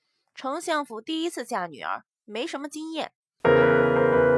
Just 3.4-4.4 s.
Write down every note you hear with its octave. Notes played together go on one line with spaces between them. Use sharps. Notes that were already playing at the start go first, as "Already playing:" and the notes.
E2 C#3 E3 A#4 C5
B4
B4
A#4 C5
E2 C#3 E3 B4